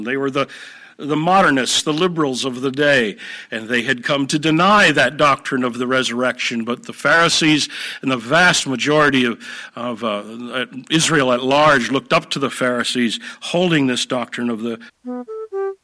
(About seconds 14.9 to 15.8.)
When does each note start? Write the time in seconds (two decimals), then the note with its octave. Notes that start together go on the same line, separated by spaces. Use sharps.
15.05 B3
15.28 A4
15.52 G4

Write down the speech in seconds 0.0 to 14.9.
They were the, the modernists, the liberals of the day, and they had come to deny that doctrine of the resurrection. But the Pharisees and the vast majority of, of uh, Israel at large looked up to the Pharisees, holding this doctrine of the,